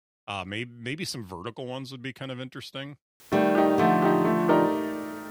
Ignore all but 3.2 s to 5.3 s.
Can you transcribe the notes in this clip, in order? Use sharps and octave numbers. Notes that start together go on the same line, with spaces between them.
D#3 G3 A3
D#4 G4
D3 F3 A3
D#4 G4
A3
D#4 G4 A#4 D5